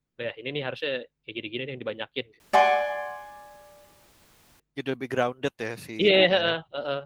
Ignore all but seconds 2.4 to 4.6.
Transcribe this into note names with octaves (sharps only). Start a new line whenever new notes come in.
D5 F#5 G#5 C6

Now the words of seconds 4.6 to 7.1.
Jadi lebih grounded ya si Iya, ininya. heeh, heeh.